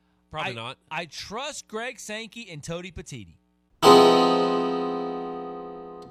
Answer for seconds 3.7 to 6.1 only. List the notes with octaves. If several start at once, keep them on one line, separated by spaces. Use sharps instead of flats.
F3 G#3 B3 C4 D#4 E4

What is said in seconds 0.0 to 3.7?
Probably I- not. I trust Greg Sankey and Tony Petitti